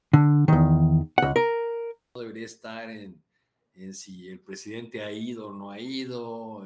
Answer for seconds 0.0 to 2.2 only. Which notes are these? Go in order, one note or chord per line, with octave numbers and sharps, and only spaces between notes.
D3
E2 D#3
C#2 F#5
A#4